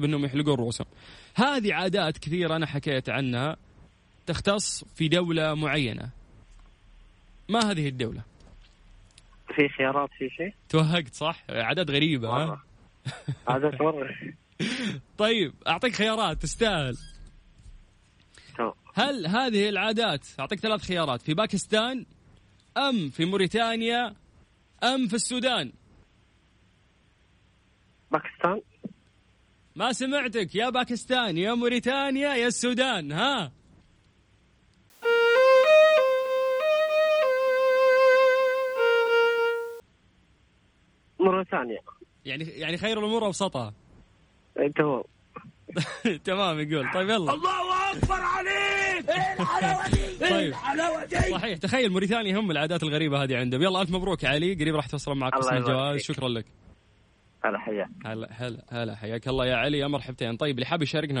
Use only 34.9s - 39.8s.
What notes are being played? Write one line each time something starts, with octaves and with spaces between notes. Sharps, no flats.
A#4
C5
D#5
C5
C5
D#5
D#5
C5
A#4
A#4